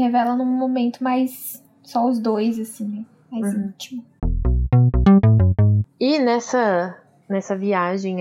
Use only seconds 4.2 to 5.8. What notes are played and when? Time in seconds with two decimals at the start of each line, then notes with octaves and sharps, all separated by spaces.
4.23 E1
4.45 B1
4.73 B2
4.94 B1
5.06 G3
5.23 A2
5.40 F#2
5.59 G#2